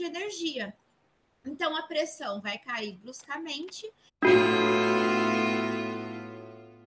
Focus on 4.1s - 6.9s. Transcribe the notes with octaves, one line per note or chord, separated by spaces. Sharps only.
A2 B3 D4 F4 F#4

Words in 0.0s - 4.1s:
energia. Então, a pressão vai cair bruscamente